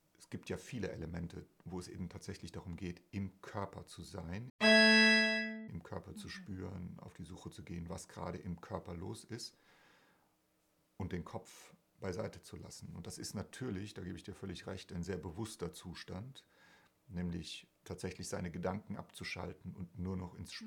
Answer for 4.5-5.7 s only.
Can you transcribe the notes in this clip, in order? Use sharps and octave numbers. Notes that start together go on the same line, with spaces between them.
A3 E5 G#6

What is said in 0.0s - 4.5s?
es gibt ja viele Elemente, wo es eben tatsächlich darum geht, im Körper zu sein,